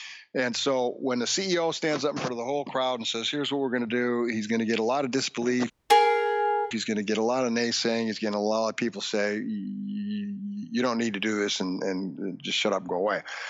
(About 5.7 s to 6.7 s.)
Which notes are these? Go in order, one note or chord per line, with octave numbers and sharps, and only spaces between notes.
G#4 A#4